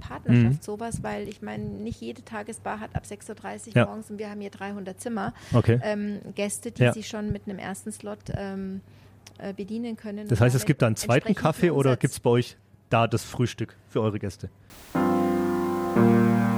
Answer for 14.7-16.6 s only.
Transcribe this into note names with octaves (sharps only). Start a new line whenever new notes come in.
G2 F3 C4 F4
A#2 G3 A#3